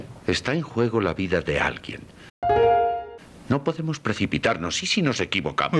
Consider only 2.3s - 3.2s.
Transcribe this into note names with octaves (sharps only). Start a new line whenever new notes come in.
F5
G#4
A#4
F5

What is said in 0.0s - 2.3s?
está en juego la vida de alguien.